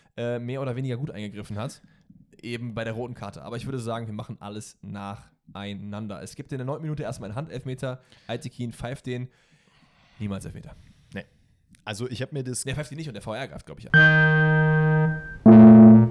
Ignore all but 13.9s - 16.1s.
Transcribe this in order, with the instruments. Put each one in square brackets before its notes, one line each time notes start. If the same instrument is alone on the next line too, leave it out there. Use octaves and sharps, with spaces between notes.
[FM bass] D#3 [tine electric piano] G6
[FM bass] A#2 [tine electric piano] A3 F4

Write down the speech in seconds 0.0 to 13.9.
äh, mehr oder weniger gut eingegriffen hat. Eben bei der roten Karte. Aber ich würde sagen, wir machen alles nacheinander. Es gibt in der 9. Minute erstmal einen Handelfmeter. Altekin pfeift den. Niemals Elfmeter. Also ich habe mir das Der pfeift ihn nicht und der VR greift, glaube ich,